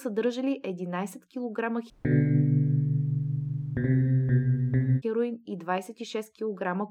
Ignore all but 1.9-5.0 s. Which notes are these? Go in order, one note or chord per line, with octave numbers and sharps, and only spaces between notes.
B2 D3
B2
C3
B2
C3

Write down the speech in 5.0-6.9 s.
хероин и 26 кг